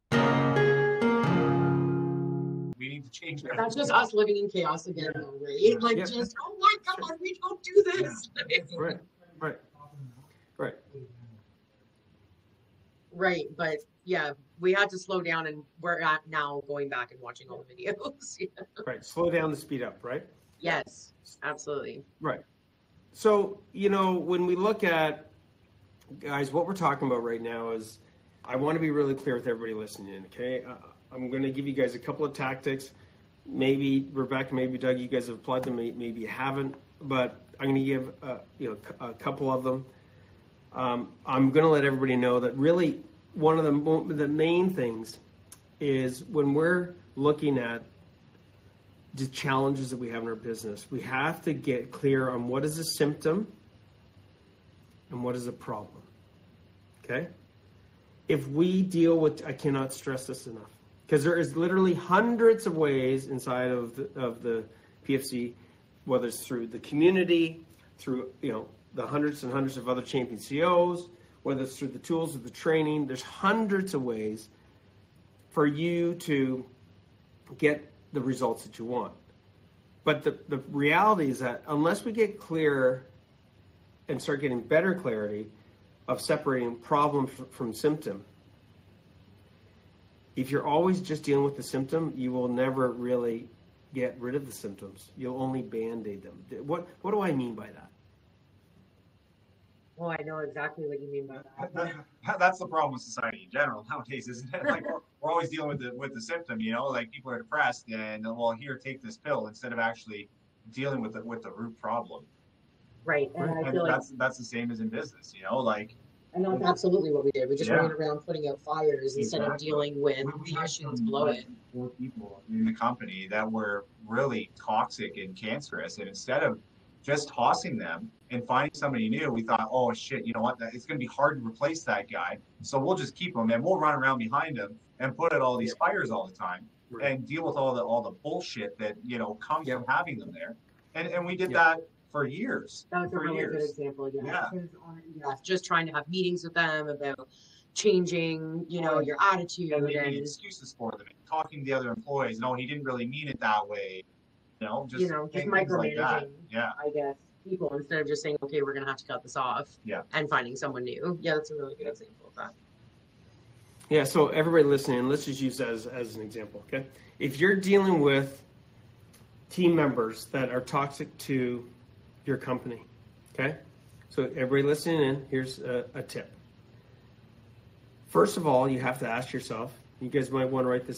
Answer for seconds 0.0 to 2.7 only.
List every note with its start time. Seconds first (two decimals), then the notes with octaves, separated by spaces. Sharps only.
0.12 C#3 A#3 D#5
0.56 G#4
1.02 A#3
1.23 C#3 F3